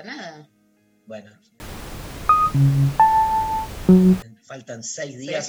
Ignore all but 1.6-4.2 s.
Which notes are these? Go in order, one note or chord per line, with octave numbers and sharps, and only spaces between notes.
D#6
C#3
A5
F#3